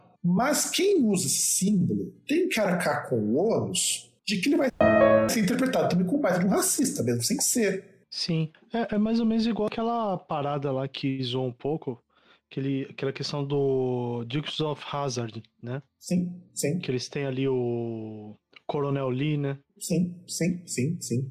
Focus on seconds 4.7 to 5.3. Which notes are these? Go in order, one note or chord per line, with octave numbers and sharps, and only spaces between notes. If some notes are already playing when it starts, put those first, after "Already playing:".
A2 D#5
C#5